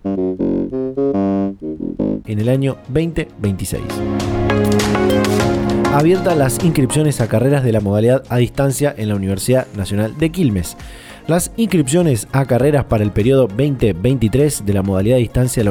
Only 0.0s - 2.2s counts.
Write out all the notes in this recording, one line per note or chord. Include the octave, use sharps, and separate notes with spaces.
G2
F#2
F#1
C3
C#3
G2
D#2
E1
G#1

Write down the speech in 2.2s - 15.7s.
en el año 2026. Abierta las inscripciones a carreras de la modalidad a distancia en la Universidad Nacional de Quilmes. Las inscripciones a carreras para el periodo 2023 de la modalidad de distancia de la